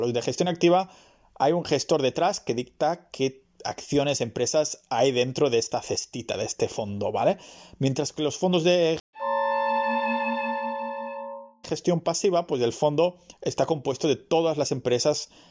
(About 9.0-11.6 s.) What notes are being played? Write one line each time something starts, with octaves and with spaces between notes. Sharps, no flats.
A#3 C#5 A5 A#5 C6